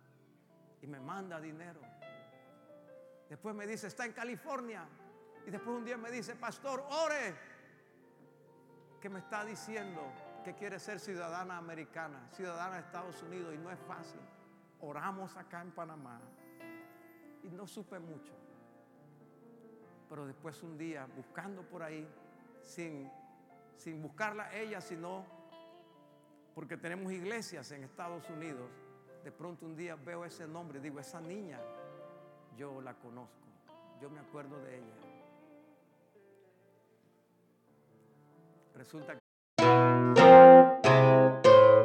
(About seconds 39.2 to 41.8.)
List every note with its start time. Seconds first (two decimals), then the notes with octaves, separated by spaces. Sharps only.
39.58 B2 E4
40.16 F3 C4 A#4
40.84 C3 G#3 E4
41.44 A2 C5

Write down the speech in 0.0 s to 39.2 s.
Y me manda dinero. Después me dice, está en California. Y después un día me dice, pastor, ore. Que me está diciendo que quiere ser ciudadana americana, ciudadana de Estados Unidos, y no es fácil. Oramos acá en Panamá y no supe mucho. Pero después un día, buscando por ahí, sin, sin buscarla ella, sino porque tenemos iglesias en Estados Unidos, de pronto un día veo ese nombre digo, esa niña, yo la conozco, yo me acuerdo de ella. Resulta